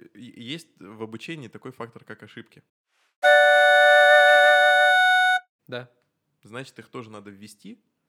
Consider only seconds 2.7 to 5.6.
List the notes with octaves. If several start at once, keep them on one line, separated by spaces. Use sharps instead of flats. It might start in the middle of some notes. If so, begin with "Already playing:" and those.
D5 F#5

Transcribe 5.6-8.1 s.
Да, Значит, их тоже надо ввести.